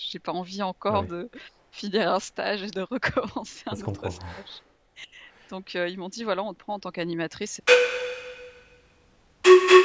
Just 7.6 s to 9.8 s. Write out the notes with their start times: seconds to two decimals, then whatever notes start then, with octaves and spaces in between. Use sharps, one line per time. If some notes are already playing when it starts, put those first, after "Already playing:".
7.68 B4
9.45 F#4
9.69 F#4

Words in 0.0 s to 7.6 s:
j'ai pas envie encore de finir un stage et de recommencer un autre stage donc euh, ils m'ont dit voilà, on te prend en tant qu'animatrice.